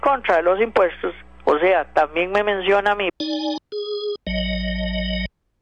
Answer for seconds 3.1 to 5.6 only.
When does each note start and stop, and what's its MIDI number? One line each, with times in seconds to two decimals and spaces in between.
3.20 3.58 63
3.20 3.58 74
3.20 3.58 80
3.72 4.15 68
4.27 5.26 33
4.27 5.26 54
4.27 5.26 75